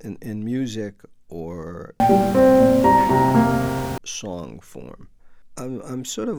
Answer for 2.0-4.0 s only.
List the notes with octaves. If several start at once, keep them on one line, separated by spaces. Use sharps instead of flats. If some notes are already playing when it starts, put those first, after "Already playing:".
Already playing: A#2 G5
G3
C4
A#2
G3 A#5
C3 A#5
A#3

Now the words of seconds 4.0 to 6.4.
song form. I'm, I'm sort of